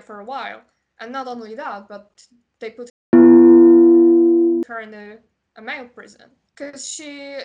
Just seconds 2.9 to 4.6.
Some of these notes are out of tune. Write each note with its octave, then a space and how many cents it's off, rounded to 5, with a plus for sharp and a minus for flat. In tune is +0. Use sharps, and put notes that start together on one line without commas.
B3 +0 E4 +45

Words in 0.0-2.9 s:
for a while. And not only that, but they put